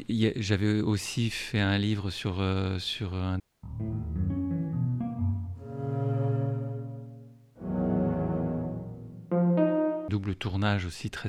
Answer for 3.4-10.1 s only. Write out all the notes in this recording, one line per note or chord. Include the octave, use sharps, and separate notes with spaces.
D1
A2
D#2
F#2
C#4
E3
B2
A#3
F#2
A#2 C#3
A1 E2 A#2 D#3 F#3
F3
D#4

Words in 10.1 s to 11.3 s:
double tournage aussi très